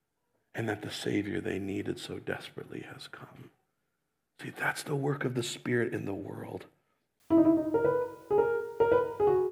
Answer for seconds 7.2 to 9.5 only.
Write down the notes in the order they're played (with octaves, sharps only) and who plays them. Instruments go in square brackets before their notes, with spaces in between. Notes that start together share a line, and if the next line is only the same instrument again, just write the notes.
[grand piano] E4
D#4
E4
D#4
A#4
B4
G#4
A#4
A#4
B4
G#4
F#4